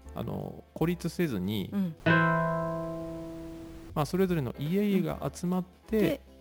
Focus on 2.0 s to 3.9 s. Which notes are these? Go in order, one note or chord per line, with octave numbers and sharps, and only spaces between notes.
E3 E4 C5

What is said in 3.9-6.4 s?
まあ、それぞれの家々が集まってで